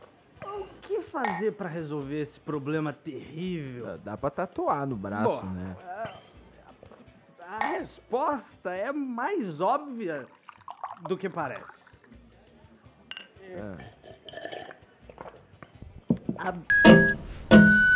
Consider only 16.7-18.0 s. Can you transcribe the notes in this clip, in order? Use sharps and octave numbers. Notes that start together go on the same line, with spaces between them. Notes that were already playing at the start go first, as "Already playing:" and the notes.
Already playing: G#6
C2 C3 E3 A3 D#4
G#2 E3 G#3 F#6